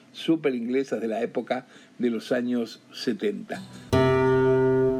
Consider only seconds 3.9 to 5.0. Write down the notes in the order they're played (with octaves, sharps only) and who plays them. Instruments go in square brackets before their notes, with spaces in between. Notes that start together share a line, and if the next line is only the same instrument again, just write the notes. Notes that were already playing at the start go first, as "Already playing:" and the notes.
[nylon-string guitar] C3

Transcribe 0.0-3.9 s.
súper inglesas de la época de los años 70.